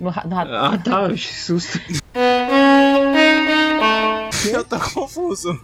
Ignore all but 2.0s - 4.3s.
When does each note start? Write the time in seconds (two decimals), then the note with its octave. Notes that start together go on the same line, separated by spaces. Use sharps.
2.16 B3
2.49 C#4
3.14 D#4
3.47 D#4
3.80 A3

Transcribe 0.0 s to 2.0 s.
No, no, no, Ah, tá, susto.